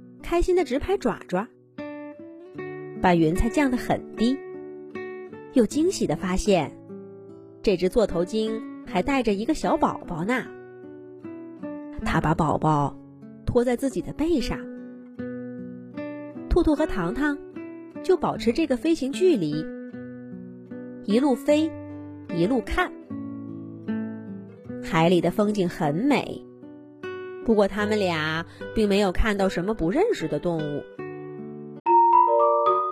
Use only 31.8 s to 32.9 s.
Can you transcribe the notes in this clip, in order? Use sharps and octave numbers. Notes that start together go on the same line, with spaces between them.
F4 A#5
B5
A#4 D5
D6
F#4 D#6